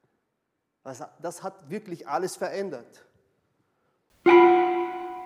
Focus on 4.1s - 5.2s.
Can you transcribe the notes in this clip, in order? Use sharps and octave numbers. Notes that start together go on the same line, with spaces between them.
F4 F#5 G5 B5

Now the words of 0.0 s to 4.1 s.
Das hat wirklich alles verändert.